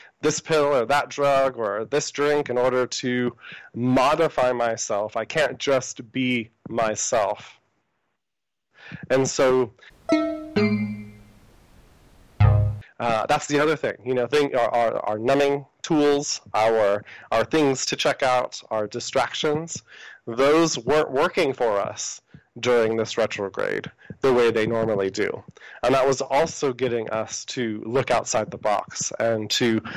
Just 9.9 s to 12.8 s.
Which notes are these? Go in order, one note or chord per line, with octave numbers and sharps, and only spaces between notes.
D#4 E5
A2 G#3 C7 D7
C2 G#2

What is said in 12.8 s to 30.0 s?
uh, that's the other thing. You know, thing, our, our, our numbing tools, our our things to check out, our distractions, those weren't working for us during this retrograde the way they normally do. And that was also getting us to look outside the box and to